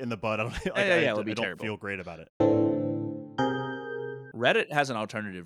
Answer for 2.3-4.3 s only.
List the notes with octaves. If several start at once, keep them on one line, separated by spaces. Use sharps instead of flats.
A2 D3 E3 A3 C4 A4
C3 G#4 A#4 G6